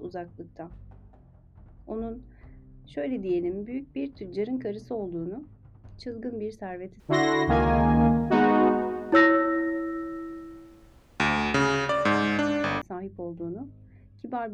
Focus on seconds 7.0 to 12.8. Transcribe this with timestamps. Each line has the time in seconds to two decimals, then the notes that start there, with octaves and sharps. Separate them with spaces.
7.08 D3 E4 F#4 C6 A#6
7.47 C#2 D#3 A#3 G#5
8.30 G#3 B3 D#4 F#4
9.12 E4 C#5 E6 A#6
11.20 D2
11.54 C#3
11.89 D5
12.05 G#2
12.39 D4
12.64 G1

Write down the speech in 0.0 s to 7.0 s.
uzaklıkta. Onun şöyle diyelim büyük bir tüccarın karısı olduğunu, çılgın bir servete